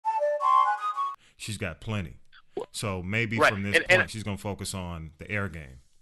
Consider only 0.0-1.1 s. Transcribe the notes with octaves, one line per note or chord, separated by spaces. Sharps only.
A5
D5
G5 A5 C6 C#6
G#5 F#6
D#6
C#6